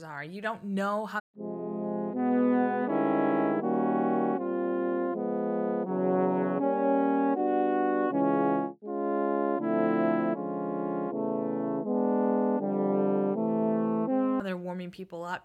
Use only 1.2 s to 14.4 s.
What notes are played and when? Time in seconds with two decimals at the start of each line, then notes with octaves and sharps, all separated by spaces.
1.36 C3 F3 G#3
2.11 B2 G#3 B3
2.86 G2 D#3 G#3 C#4 E4
3.61 D#3 G3 A#3 C#4 F#4
4.35 A#2 G3 C4 F4
5.10 F3 G#3 B3
5.85 E2 C#3 F#3
6.60 G3 A#3 C#4
7.35 G3 B3 D4 F#4
8.09 C#3 E3 G#3 C#4 F4
8.84 G#3 C#4 F4
9.59 D3 F3 A3 C4 E4
10.34 D3 F3 G#3 C#4 F4
11.08 E2 C#3 E3 A3
11.83 G#3 B3 D4
12.58 F2 D3 G3
13.33 C3 E3 A3
14.07 G#3 C4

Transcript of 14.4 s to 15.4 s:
they're warming people up